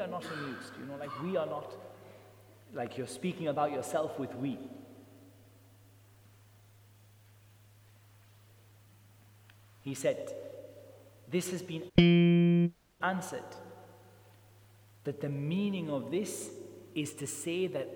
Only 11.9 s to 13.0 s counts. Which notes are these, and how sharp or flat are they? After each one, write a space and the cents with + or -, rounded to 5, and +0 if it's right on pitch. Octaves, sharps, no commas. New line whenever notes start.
F3 -25